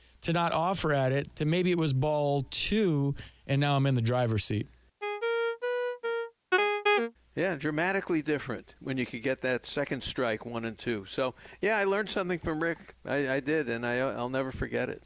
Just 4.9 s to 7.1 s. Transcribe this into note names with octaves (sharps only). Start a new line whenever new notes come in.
G#4
A#4
B4
A#4
F#4
G#4
G#4
A#3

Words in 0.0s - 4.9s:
to not offer at it. To maybe it was ball two, and now I'm in the driver's seat.